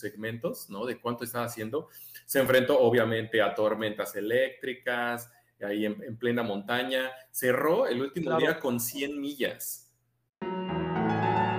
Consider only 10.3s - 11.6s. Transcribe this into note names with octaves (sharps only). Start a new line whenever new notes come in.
F#3
E2
A2 F#5
G#5
F#3 A5
A5